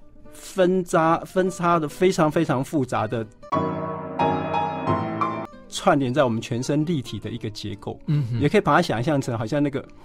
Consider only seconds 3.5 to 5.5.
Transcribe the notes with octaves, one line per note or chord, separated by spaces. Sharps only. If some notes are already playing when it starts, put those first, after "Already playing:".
G#1 F#2 D#3 F#3 B5 C#6
G#1 F#2 D#3 F#3 G#5 A#5
G#5 A#5
A#1 A2 E3 A#5 C6
C6 D6